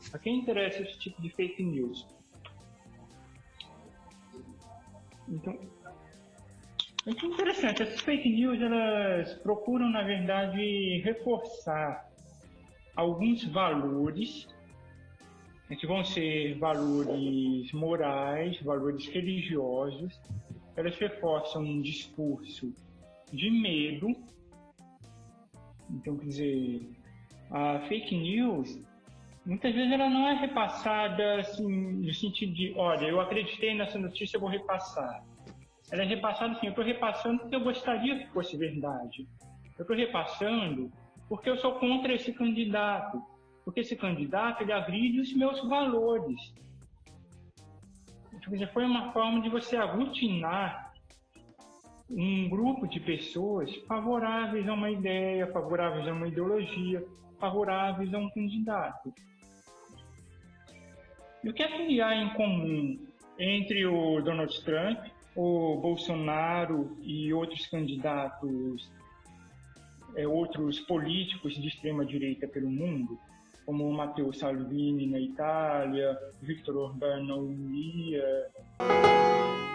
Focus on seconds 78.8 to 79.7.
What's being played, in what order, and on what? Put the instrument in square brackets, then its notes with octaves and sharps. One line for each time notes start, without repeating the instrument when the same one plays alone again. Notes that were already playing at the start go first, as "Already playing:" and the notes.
Already playing: [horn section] A#2 F#3 B3
[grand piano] G#4
G#4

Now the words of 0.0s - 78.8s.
A quem interessa esse tipo de fake news? Então, é interessante. Essas fake news elas procuram, na verdade, reforçar alguns valores que vão ser valores morais, valores religiosos. Elas reforçam um discurso de medo. Então, quer dizer, a fake news muitas vezes ela não é repassada assim, no sentido de, olha, eu acreditei nessa notícia, eu vou repassar. Ela é repassada assim, eu estou repassando porque eu gostaria que fosse verdade. Eu estou repassando porque eu sou contra esse candidato. Porque esse candidato, ele agride os meus valores. Então, foi uma forma de você aglutinar um grupo de pessoas favoráveis a uma ideia, favoráveis a uma ideologia, favoráveis a um candidato. E o que é que há em comum entre o Donald Trump, o Bolsonaro e outros candidatos, é, outros políticos de extrema direita pelo mundo, como o Matteo Salvini na Itália, Victor Orbán na Hungria,